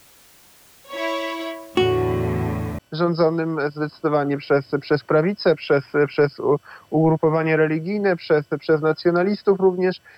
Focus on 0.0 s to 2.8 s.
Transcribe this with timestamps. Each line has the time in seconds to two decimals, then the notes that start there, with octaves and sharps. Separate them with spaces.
0.90 E4 C#5
1.77 E2 A2 D3 F#4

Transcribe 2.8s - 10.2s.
rządzonym zdecydowanie przez, przez prawicę, przez, przez ugrupowanie religijne, przez, przez nacjonalistów również.